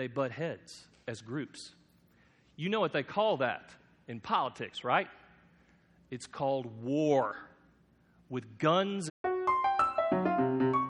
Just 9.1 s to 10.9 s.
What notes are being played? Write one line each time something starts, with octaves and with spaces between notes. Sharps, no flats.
F#4
C6
G5
E6
E5
F#3
F4
C3
C3
C#6